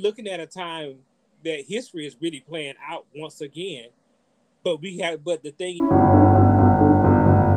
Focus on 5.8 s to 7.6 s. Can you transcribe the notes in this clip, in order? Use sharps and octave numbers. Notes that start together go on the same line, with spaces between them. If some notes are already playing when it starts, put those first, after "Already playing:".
Already playing: C#4 E4
G1
D3
G1
G1
D3
G1
G1